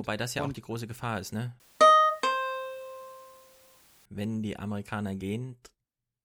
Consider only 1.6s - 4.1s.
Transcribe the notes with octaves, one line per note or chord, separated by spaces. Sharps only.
D#5
C5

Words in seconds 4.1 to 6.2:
Wenn die Amerikaner gehen,